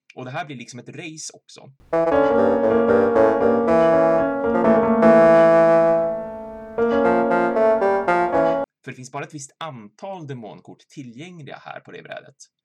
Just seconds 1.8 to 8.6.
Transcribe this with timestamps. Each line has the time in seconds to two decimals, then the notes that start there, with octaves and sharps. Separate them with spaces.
1.92 E3
2.06 E3
2.11 D3 C#4
2.30 A#3
2.37 G2
2.63 A2
2.70 A#3
2.88 G2 A#3
3.15 A2 C#4
3.41 G2 A#3
3.67 E3 A#3
3.92 C#4
4.18 C#4
4.44 A#3
4.54 F3
4.64 E3 A3
4.74 A#3
4.83 A3
5.02 E3 A3
6.78 A#3
6.92 C#4
7.04 F3 A#3
7.30 F3
7.55 A3
7.81 G3
8.08 F3
8.33 E3 C#4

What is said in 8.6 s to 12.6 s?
för det finns bara ett visst antal demonkort tillgängliga här på det brädet.